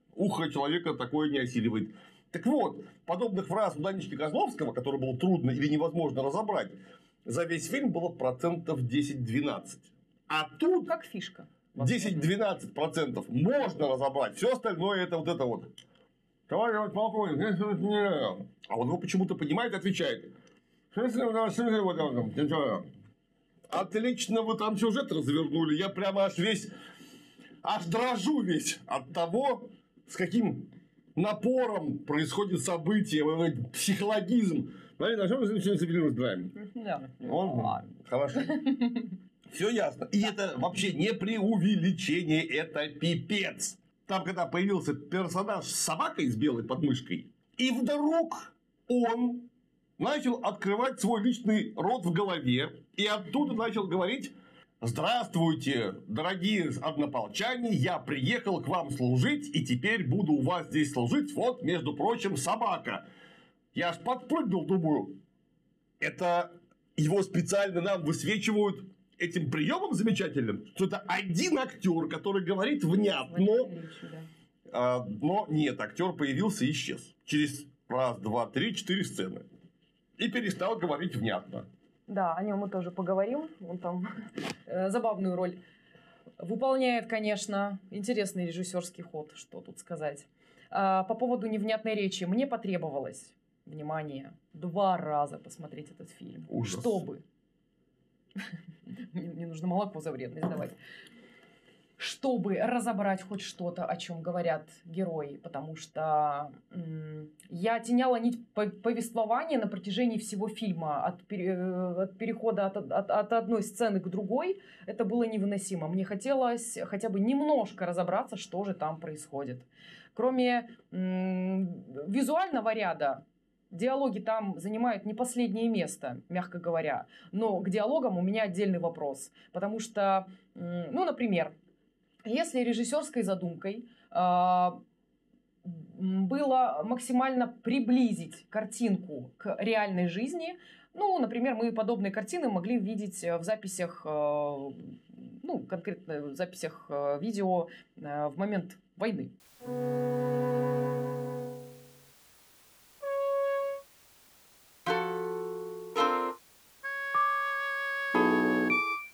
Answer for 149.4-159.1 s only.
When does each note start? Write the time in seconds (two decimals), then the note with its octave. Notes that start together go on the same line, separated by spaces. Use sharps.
149.64 C#3 B3
153.04 C#5
154.86 F3 F#4 A4
155.96 C4 D4 F4 A4 A#4
156.85 C#5
157.15 D6
158.14 B1 E4 G#4 A4
158.70 D6 D7